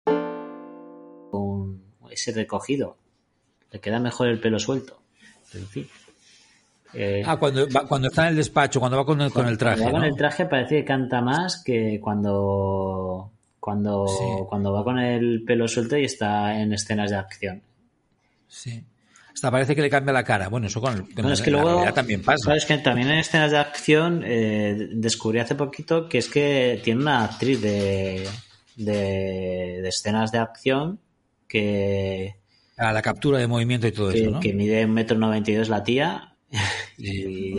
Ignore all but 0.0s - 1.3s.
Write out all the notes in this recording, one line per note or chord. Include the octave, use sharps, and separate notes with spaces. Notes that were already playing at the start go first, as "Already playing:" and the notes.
F3 B3 D4 A4